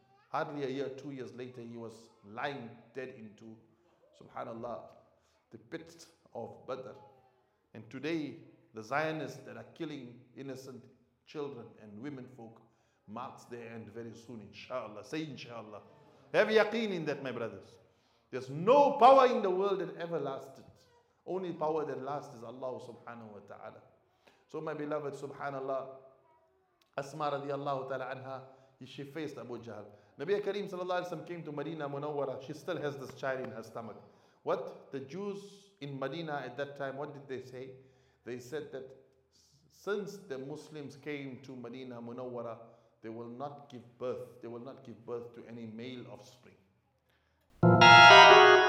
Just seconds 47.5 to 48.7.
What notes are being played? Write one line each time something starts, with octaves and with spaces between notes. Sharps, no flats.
A#2 E3 F3
E5 F5 G#5 A#5 F6
G4 D#5 F5 F#5 B5
F#4 G#4